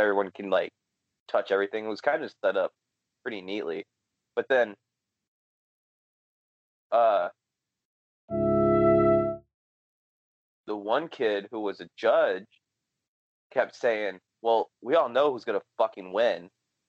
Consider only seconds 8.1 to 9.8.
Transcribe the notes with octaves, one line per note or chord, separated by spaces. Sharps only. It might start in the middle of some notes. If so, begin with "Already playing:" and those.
C#2 G#2 G#3 F4 E5